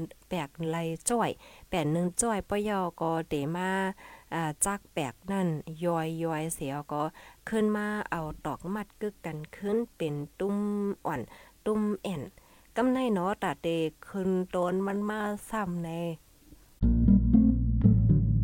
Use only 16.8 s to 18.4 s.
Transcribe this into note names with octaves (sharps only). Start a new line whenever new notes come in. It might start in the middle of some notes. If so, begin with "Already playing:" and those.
A#1 A#2
G3 A#3
A3 C4
A1 A2 F#3 A3
D3 F#3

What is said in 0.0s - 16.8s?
แปกไลจ้อยแปดหนึ่งจ้อยปยอก็เดมาอ่าจักแปกนั่นย้อยย้อยเสียก็ขึ้นมาเอาตอกมัดกึกกันขึ้นเป็นตุ้มอ่อนตุ้มแอนกำในเนาะตาเดขึ้นโดนมันมาซ้ำใน